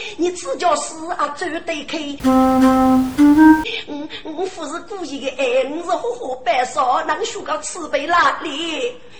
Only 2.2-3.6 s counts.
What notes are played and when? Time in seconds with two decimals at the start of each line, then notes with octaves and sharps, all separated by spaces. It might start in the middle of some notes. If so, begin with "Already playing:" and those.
2.24 C4
2.61 C4
3.18 D4
3.36 D#4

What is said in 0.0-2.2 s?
你只叫死啊，走对开，